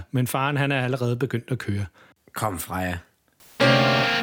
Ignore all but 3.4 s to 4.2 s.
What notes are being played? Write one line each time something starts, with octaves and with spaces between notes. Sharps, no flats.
D2 C3 A#3 C4 C#4